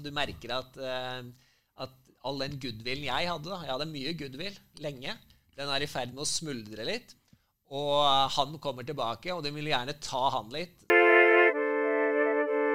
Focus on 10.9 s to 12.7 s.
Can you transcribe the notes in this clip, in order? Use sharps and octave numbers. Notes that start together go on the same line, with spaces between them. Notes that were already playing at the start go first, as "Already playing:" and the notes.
Already playing: F4 A4 C5
F5
E5
E5
D4 A4 C5
E5
D5
E5
D5
D4 A4 C5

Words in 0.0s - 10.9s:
du merker at eh, all den goodwillen jeg hadde. da, Jeg hadde mye goodwill lenge. Den er i ferd med å smuldre litt. Og han kommer tilbake, og de vil gjerne ta han litt.